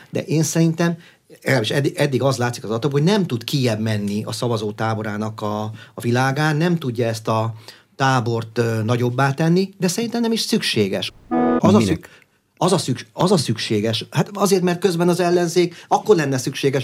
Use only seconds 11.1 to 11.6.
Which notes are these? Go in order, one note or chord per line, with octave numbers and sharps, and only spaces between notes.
F#2 E3 B3 E4